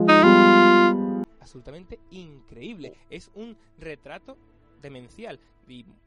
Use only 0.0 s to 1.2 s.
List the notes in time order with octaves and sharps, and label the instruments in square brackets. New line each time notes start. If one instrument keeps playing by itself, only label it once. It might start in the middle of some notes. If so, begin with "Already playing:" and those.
Already playing: [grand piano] F3 G#3
[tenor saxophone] D#4
[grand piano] G3 B3 [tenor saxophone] F4